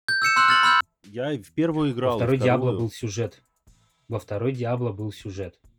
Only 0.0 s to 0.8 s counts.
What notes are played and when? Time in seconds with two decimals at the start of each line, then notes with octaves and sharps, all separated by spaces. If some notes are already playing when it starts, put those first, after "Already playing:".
0.08 G6
0.22 E6 G6 C#7 E7
0.36 C6 E6 F#6 F#7
0.48 F6 A6 F#7
0.63 B5 E6 F6 G6